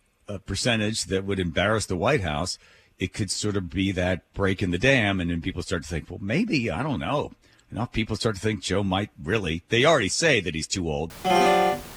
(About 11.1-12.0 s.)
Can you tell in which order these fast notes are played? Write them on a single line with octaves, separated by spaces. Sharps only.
F#3 F3 G4 B3 D4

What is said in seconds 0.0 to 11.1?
a percentage that would embarrass the White House, it could sort of be that break in the dam. And then people start to think, well, maybe, I don't know. Enough people start to think Joe might really, they already say that he's too old